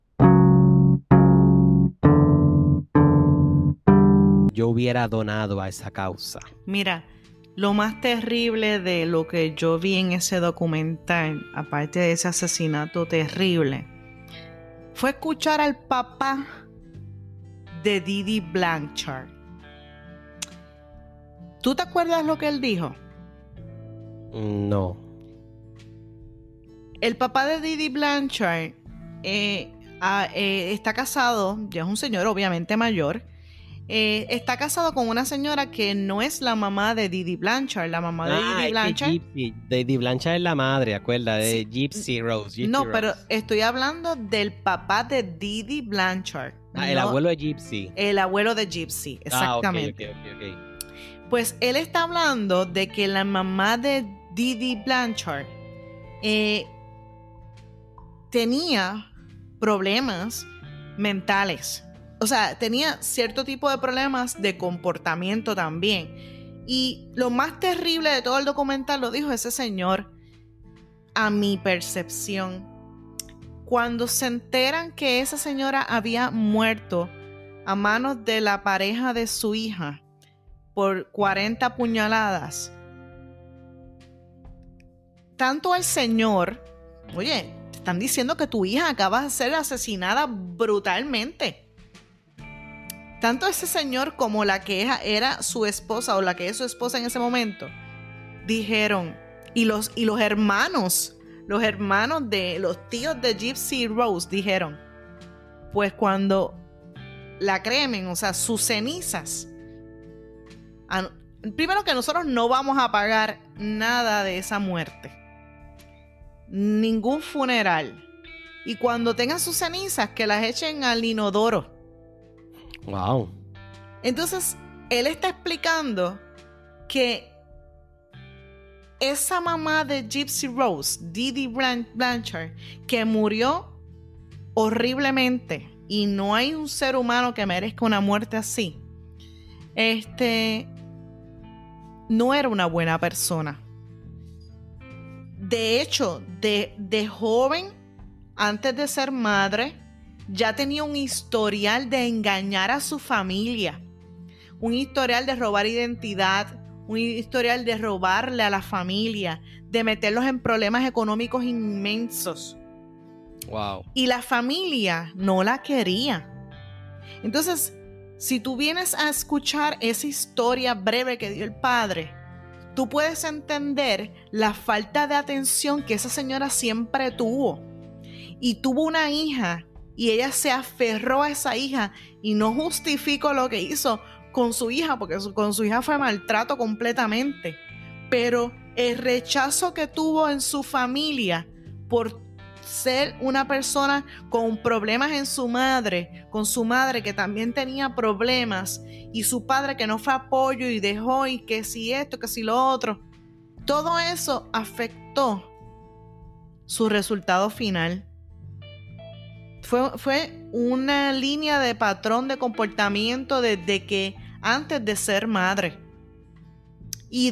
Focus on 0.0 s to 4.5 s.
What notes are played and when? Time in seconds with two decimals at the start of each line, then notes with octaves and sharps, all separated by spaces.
0.20 C#2 C#3 F#3
1.11 C#2 C#3 F#3
2.03 F#1 E2 D3
2.95 F#1 E2 D3
3.87 E2 D3 G3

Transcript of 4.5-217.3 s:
yo hubiera donado a esa causa. Mira, lo más terrible de lo que yo vi en ese documental, aparte de ese asesinato terrible, fue escuchar al papá de Didi Blanchard. ¿Tú te acuerdas lo que él dijo? No. El papá de Didi Blanchard eh, ah, eh, está casado, ya es un señor obviamente mayor, eh, está casado con una señora que no es la mamá de Didi Blanchard. La mamá de ah, Didi Blanchard. Didi Blanchard es la madre, acuerda, de Gypsy Rose. no, pero estoy hablando del papá de Didi Blanchard. Ah, el abuelo de Gypsy. El abuelo de Gypsy, ah, exactamente. pues él está hablando de que la mamá de Didi Blanchard eh, tenía problemas mentales o sea, tenía cierto tipo de problemas de comportamiento también. Y lo más terrible de todo el documental lo dijo ese señor, a mi percepción. Cuando se enteran que esa señora había muerto a manos de la pareja de su hija por 40 puñaladas, tanto el señor, oye, te están diciendo que tu hija acaba de ser asesinada brutalmente tanto ese señor como la que era su esposa o la que es su esposa en ese momento, dijeron, y los, y los hermanos, los hermanos de los tíos de Gypsy Rose dijeron, pues cuando la cremen, o sea, sus cenizas, primero que nosotros no vamos a pagar nada de esa muerte, ningún funeral. Y cuando tengan sus cenizas, que las echen al inodoro Wow. Entonces, él está explicando que esa mamá de Gypsy Rose, Didi Blanchard, que murió horriblemente y no hay un ser humano que merezca una muerte así, este, no era una buena persona. De hecho, de, de joven, antes de ser madre, ya tenía un historial de engañar a su familia, un historial de robar identidad, un historial de robarle a la familia, de meterlos en problemas económicos inmensos. Wow. Y la familia no la quería. Entonces, si tú vienes a escuchar esa historia breve que dio el padre, tú puedes entender la falta de atención que esa señora siempre tuvo. Y tuvo una hija y ella se aferró a esa hija y no justifico lo que hizo con su hija, porque con su hija fue maltrato completamente. Pero el rechazo que tuvo en su familia por ser una persona con problemas en su madre, con su madre que también tenía problemas y su padre que no fue apoyo y dejó y que si esto, que si lo otro. Todo eso afectó su resultado final. Fue, fue una línea de patrón de comportamiento desde que antes de ser madre. Y